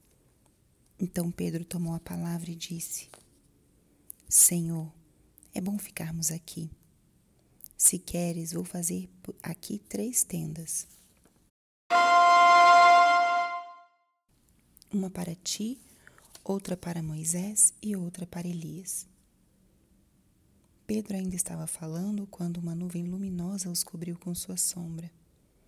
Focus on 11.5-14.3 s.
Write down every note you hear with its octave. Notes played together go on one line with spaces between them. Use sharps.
F5 C6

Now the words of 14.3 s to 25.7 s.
uma para ti, outra para Moisés e outra para Elias. Pedro ainda estava falando quando uma nuvem luminosa os cobriu com sua sombra.